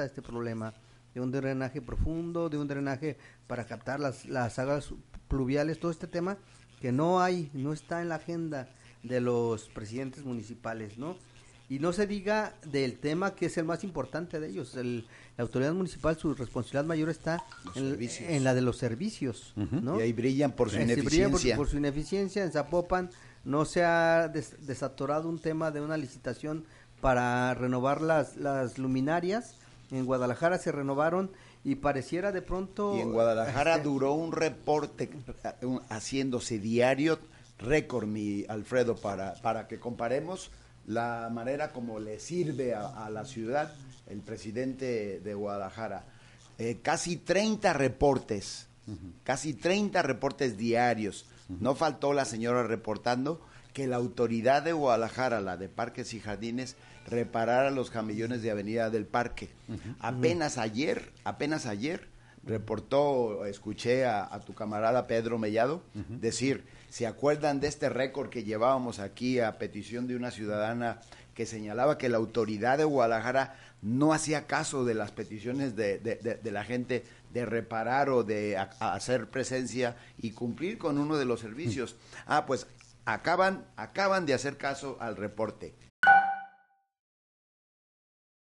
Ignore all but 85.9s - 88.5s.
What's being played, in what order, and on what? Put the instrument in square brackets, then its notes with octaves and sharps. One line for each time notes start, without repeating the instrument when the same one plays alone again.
[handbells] G5 F#6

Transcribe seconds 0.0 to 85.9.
a este problema de un drenaje profundo, de un drenaje para captar las, las aguas pluviales, todo este tema que no hay, no está en la agenda de los presidentes municipales, ¿no? Y no se diga del tema que es el más importante de ellos. El, la autoridad municipal, su responsabilidad mayor está en, la de los servicios. ¿no? Y ahí brillan por su ineficiencia. por, su ineficiencia. En Zapopan no se ha desatorado un tema de una licitación para renovar las, las luminarias. En Guadalajara se renovaron y pareciera de pronto... Y en Guadalajara este, duró un reporte haciéndose diario récord, mi Alfredo, para, para que comparemos la manera como le sirve a, la ciudad el presidente de Guadalajara. Eh, casi 30 reportes, casi 30 reportes diarios. No faltó la señora reportando que la autoridad de Guadalajara, la de Parques y Jardines, reparara los camillones de Avenida del Parque. Apenas ayer, apenas ayer, reportó, escuché a, tu camarada Pedro Mellado decir, ¿se acuerdan de este récord que llevábamos aquí a petición de una ciudadana que señalaba que la autoridad de Guadalajara no hacía caso de las peticiones de, la gente de reparar o de hacer presencia y cumplir con uno de los servicios? Ah, pues acaban, acaban de hacer caso al reporte.